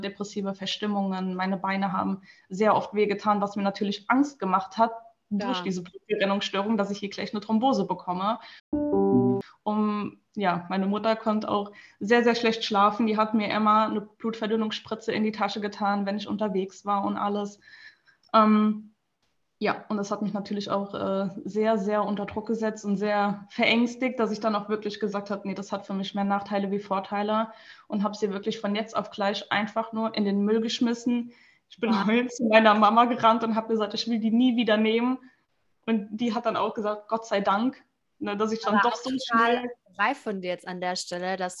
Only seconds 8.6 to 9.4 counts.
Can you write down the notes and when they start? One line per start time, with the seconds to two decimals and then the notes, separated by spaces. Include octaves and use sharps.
8.73 D4
8.92 G3
9.12 B2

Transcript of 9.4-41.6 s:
Um, ja, meine Mutter konnte auch sehr, sehr schlecht schlafen. Die hat mir immer eine Blutverdünnungsspritze in die Tasche getan, wenn ich unterwegs war und alles. Ähm, ja, und das hat mich natürlich auch äh, sehr, sehr unter Druck gesetzt und sehr verängstigt, dass ich dann auch wirklich gesagt habe, nee, das hat für mich mehr Nachteile wie Vorteile und habe sie wirklich von jetzt auf gleich einfach nur in den Müll geschmissen. Ich bin heute zu meiner Mama gerannt und habe gesagt, ich will die nie wieder nehmen. Und die hat dann auch gesagt, Gott sei Dank, ne, dass ich dann doch so schnell reif von dir jetzt an der Stelle, dass